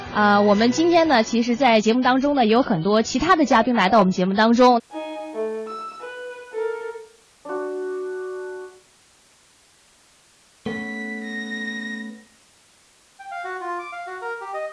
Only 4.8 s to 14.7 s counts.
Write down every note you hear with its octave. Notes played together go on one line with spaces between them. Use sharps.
D#4 G#5
A3
E6
B4
A4 A#4
D4 F#4
A3 B3 C#4 B6
A#6
G5
F5
F#4
F4
D6
F5
F#4
A#4
G4
D#5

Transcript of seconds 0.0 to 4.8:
啊，我们今天呢，其实，在节目当中呢，也有很多其他的嘉宾来到我们节目当中。